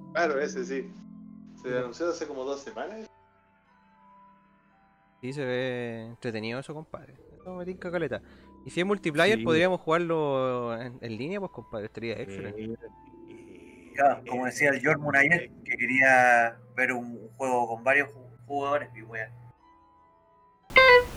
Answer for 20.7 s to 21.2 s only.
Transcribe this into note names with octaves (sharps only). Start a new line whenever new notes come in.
C5
B4